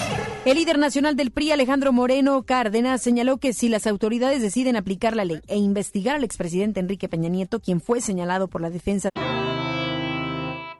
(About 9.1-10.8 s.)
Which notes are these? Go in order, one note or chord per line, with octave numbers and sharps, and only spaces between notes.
D#2 C3 E4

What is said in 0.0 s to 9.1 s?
El líder nacional del PRI, Alejandro Moreno Cárdenas, señaló que si las autoridades deciden aplicar la ley e investigar al expresidente Enrique Peña Nieto, quien fue señalado por la defensa